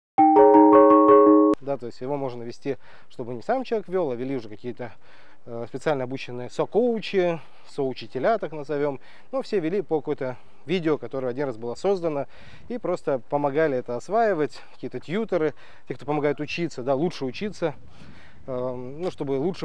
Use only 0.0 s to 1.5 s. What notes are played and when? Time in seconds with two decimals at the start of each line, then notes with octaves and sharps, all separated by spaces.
0.18 D#4 G5
0.36 G#4 C#5 A#5
0.54 D#4 A#5
0.72 G#4 C#5 C#6
0.90 D#4 C#6
1.08 G#4 C#5 C#6
1.26 D#4